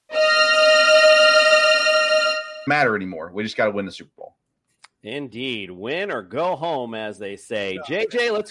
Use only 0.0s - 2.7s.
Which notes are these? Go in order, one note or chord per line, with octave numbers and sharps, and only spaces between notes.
D#5 F6